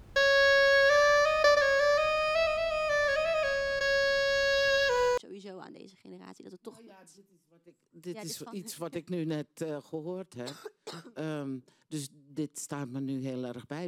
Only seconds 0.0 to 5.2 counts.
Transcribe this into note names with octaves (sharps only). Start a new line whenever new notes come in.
C#5
D5
D#5
D5
D5
C#5
D5
D#5
E5
D#5
E5
D#5
D5
C#5
D#5
E5
D#5
C#5
C#5
B4